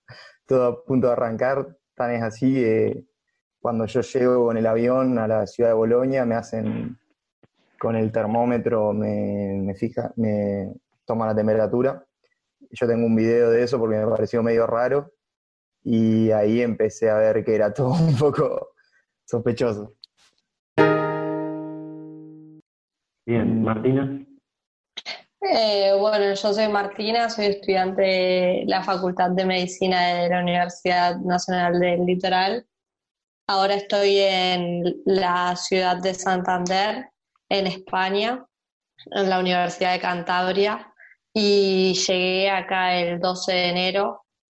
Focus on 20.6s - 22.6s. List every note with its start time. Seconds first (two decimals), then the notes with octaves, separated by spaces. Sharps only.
20.78 D#3 G#4 A#4